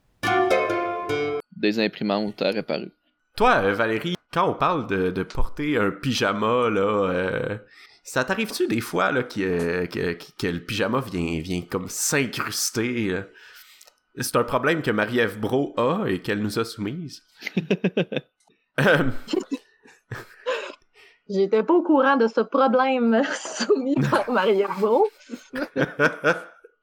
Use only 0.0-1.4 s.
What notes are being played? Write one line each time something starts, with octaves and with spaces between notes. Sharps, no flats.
D4 F4 F#4
A4 C5 D#5
F4
D3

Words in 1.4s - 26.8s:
des imprimantes à réparer. Toi, euh, Valérie, quand on parle de, de porter un pyjama, là, euh, ça t'arrive-tu des fois là, que, que, que- le pyjama vient, vient comme s'incruster? C'est un problème que Marie-Ève Bro a et qu'elle nous a soumise. Euh, J'étais pas au courant de ce problème soumis par Maria Bro.